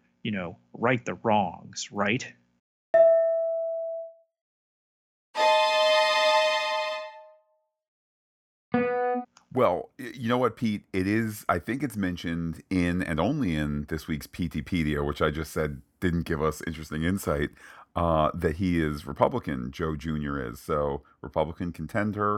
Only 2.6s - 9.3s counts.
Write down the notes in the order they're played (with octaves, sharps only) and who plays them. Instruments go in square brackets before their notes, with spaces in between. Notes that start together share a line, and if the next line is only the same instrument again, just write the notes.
[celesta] E5
[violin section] D#5 A5 C6
[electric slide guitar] B3